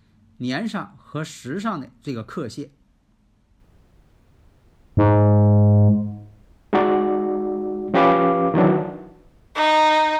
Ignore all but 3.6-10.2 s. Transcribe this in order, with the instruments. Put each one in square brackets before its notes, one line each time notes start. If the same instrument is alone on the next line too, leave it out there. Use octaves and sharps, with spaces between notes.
[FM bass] G#2
[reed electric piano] G#3 D#4 F#4 D5
F3 C#4 G4 B4 F5 D6
D#3 E3 F#3 D4
[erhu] D#4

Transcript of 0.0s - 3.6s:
年上和时上的这个克泄，